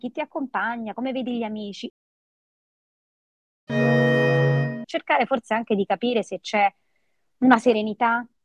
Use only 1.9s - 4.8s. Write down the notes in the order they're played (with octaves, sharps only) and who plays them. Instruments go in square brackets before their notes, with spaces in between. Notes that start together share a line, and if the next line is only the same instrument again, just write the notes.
[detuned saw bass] C#3 [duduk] E3 [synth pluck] A#3 [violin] D#5 D#7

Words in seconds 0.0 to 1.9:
Chi ti accompagna? Come vedi gli amici?